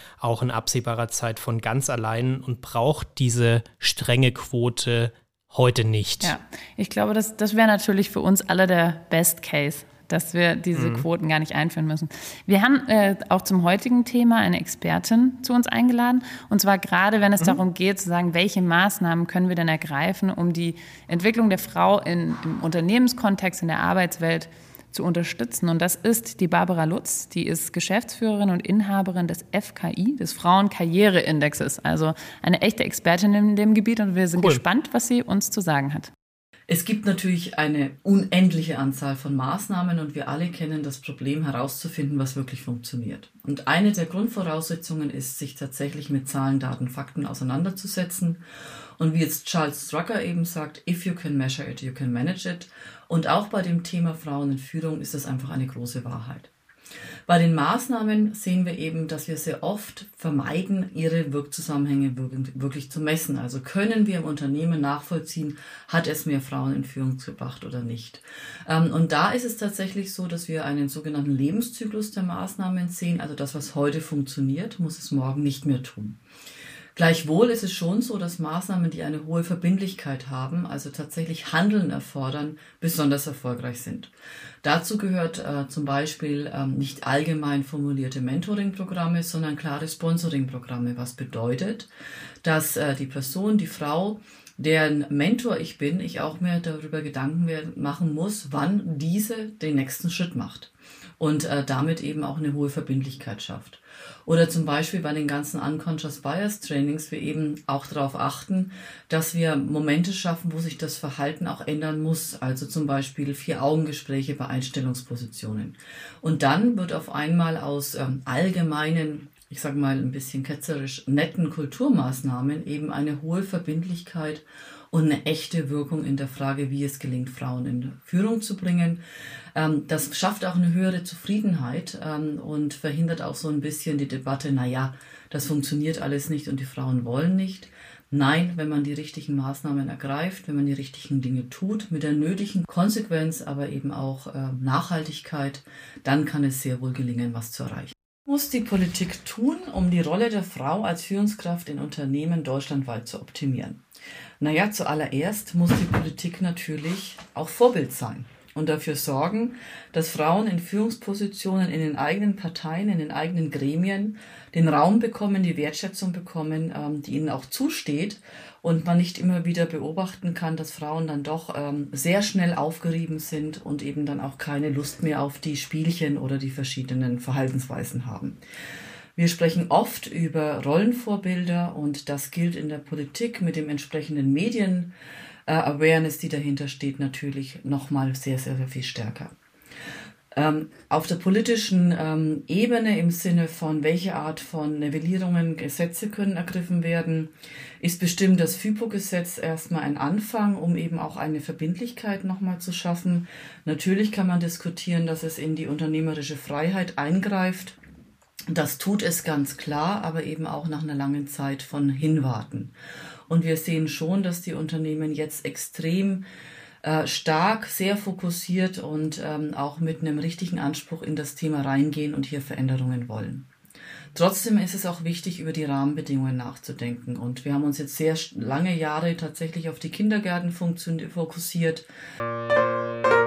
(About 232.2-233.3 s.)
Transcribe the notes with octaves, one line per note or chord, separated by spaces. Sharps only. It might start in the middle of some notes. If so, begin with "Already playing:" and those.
Already playing: A#2
D5
A#2 C5
A#2 C5
A#4